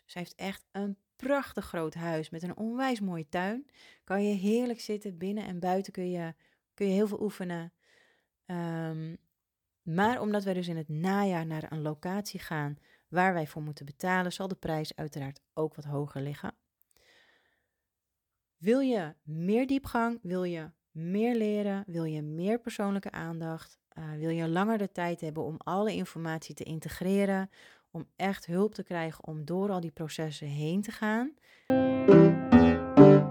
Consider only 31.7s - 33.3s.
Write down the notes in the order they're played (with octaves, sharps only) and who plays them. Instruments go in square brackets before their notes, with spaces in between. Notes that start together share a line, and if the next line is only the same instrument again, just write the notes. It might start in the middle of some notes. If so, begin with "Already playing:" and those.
Already playing: [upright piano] C4
[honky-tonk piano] E3 G3
E2
D3 G3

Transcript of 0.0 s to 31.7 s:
Ze heeft echt een prachtig groot huis met een onwijs mooie tuin. Kan je heerlijk zitten, binnen en buiten kun je, kun je heel veel oefenen. Um, maar omdat wij dus in het najaar naar een locatie gaan waar wij voor moeten betalen, zal de prijs uiteraard ook wat hoger liggen. Wil je meer diepgang? Wil je meer leren? Wil je meer persoonlijke aandacht? Uh, wil je langer de tijd hebben om alle informatie te integreren? Om echt hulp te krijgen om door al die processen heen te gaan?